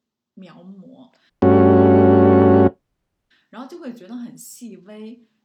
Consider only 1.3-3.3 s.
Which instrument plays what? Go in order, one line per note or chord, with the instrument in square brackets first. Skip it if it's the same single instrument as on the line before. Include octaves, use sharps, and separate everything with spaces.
[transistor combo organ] G2 A3 C#4 F#4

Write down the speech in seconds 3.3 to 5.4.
然后就会觉得很细微。